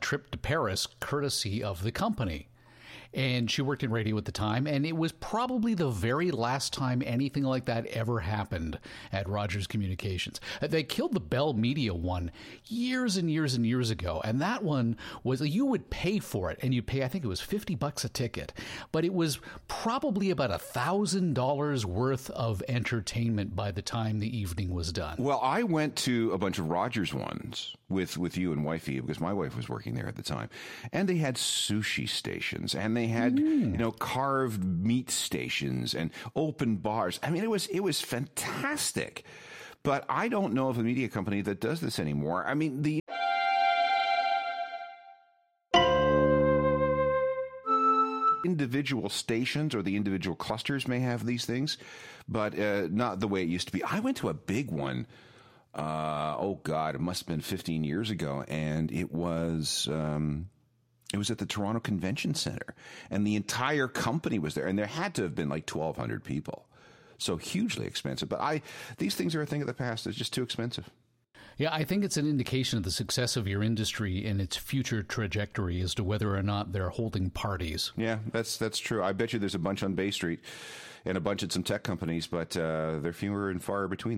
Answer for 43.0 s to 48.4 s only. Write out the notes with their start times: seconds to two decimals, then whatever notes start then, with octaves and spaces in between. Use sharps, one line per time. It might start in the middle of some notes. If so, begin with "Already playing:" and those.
43.10 F5 G5
45.74 D2 F4 C5 B5
47.66 C4 A4 E6